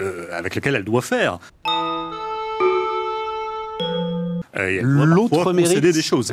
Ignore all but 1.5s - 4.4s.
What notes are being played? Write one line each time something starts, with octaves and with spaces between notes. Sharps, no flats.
E3 A5 D#6
A4 E6
F#4
F3 B4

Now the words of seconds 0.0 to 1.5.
avec lesquelles elle doit faire.